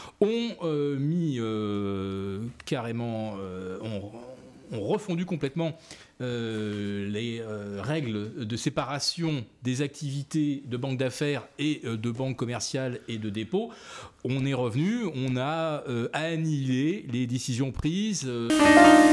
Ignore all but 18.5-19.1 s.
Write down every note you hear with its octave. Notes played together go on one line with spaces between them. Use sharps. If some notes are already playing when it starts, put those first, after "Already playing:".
Already playing: D#4
D4
D#4
F4
D#4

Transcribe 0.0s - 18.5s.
ont euh, mis carrément, ont, refondu complètement euh, les euh, règles de séparation des activités de banque d'affaires et euh, de banque commerciale et de dépôt, on est revenu, on a annihilé les décisions prises